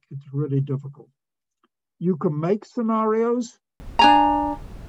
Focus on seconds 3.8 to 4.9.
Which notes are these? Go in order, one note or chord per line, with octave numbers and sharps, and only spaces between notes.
D4 G#5 A#5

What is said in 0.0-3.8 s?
It's really difficult. You can make scenarios